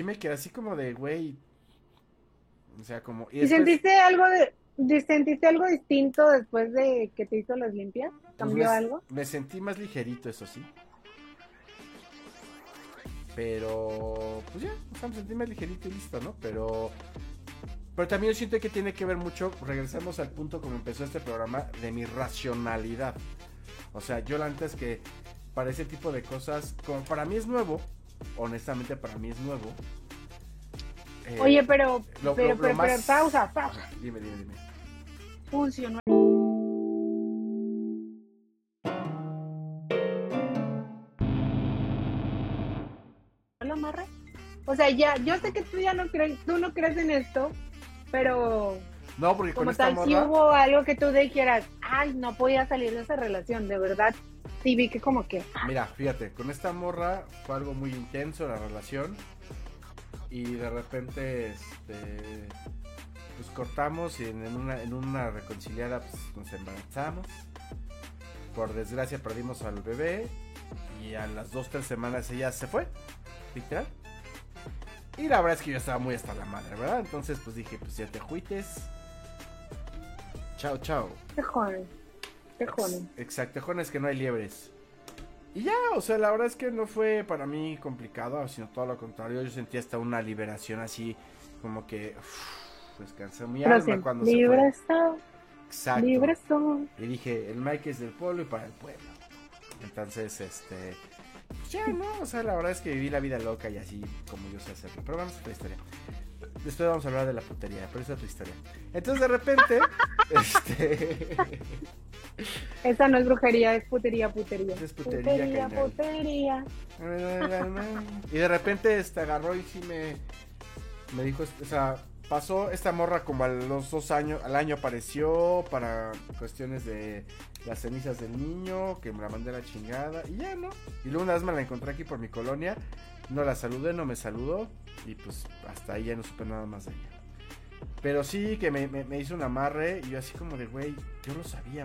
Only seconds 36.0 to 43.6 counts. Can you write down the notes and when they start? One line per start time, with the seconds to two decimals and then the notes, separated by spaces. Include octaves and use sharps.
36.07 A3 E4 G4
38.85 B1 G2 F#3 F4 F#4
39.05 D#3
39.91 F#3 A4 A#4 C5 D#5
40.30 C#2 B2 C4 D4 F5
40.55 C#3 A3
41.21 F#1 G#2 C3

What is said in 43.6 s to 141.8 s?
el amarre? O sea, ya, yo sé que tú ya no crees, tú no crees en esto, pero no, porque como tal, si hubo algo que tú dijeras, ay, no podía salir de esa relación, de verdad, sí vi que como que... Mira, fíjate, con esta morra fue algo muy intenso la relación y de repente, este, pues cortamos y en una, en una reconciliada pues, nos embarazamos por desgracia perdimos al bebé y a las dos, tres semanas ella se fue, literal. Y la verdad es que yo estaba muy hasta la madre, ¿verdad? Entonces pues dije, pues ya te juites. Chao, chao. Tejones. Tejones. Exacto, tejones que no hay liebres. Y ya, o sea, la verdad es que no fue para mí complicado, sino todo lo contrario. Yo sentí hasta una liberación así, como que descansé mi alma cuando se fue. Exacto. Libres son. Y dije, el Mike es del pueblo y para el pueblo. Entonces, este. Pues ya, ¿no? O sea, la verdad es que viví la vida loca y así como yo sé hacerlo. Pero vamos a otra historia. Después vamos a hablar de la putería, pero esa es otra historia. Entonces, de repente, este. Esa no es brujería, es putería, putería. Es putería, putería, putería. Y de repente, este agarró y sí me. Me dijo, o sea, pasó esta morra como a los dos años, al año apareció para cuestiones de las cenizas del niño, que me la mandé a la chingada y ya, ¿no? Y luego una vez me la encontré aquí por mi colonia, no la saludé, no me saludó y pues hasta ahí ya no supe nada más de ella. Pero sí que me, me hizo un amarre y yo así como de, güey, yo lo sabía,